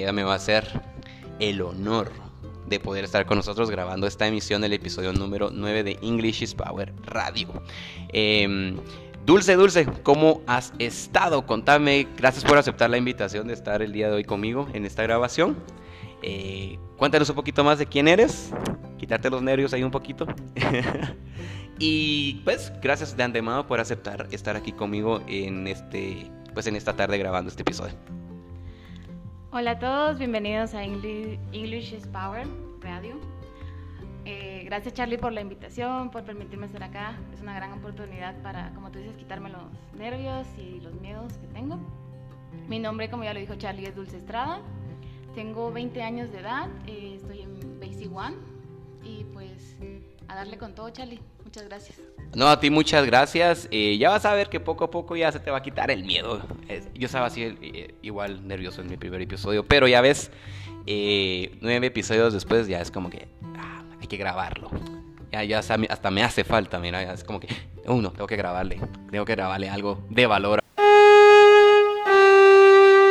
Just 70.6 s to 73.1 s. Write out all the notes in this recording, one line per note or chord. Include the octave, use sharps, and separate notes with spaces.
G#4
G4